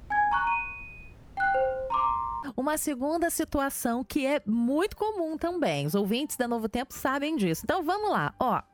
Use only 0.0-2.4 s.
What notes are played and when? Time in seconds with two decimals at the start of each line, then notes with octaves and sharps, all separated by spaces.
0.10 G#5 G#6
0.31 A#5 C#6 F#6
0.47 D#7
1.37 G5 F#6
1.54 C5
1.90 A#5 C6 D6